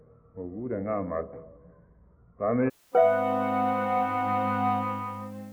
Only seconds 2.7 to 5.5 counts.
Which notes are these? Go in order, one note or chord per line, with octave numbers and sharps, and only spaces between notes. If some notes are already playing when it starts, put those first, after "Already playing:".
G#2 B3 C4 B4 E5 F#5